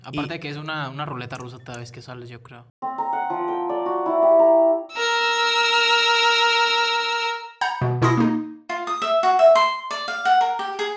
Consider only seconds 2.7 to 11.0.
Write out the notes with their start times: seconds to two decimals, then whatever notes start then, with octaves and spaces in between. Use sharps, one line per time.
2.82 C4
2.98 A#5
3.13 F#5
3.30 F3
3.48 G5
3.69 D5
3.86 F#4
4.06 E4
4.22 G4
4.39 A#5
4.92 A#4 E6
7.61 F#5 A#5 B5 G6
7.81 B2
8.02 B2 E4 C6 D#6 A#6
8.17 A#3 D#4
8.69 F4
8.87 D#6
9.02 E5
9.23 F#4
9.39 E5
9.55 C6
9.91 D5
10.08 F5
10.25 F#5
10.41 A#4
10.59 G4
10.79 G#4